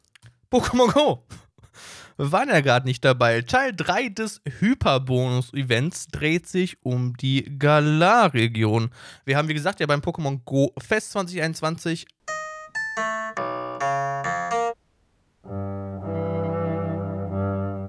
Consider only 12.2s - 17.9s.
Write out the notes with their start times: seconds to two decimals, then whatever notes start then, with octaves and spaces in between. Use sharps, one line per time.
12.28 D#5
12.75 A5
12.97 A3
13.37 B1
13.81 C#3
14.24 F2
14.51 A#3
15.46 G2
16.01 G2 E3
17.29 G2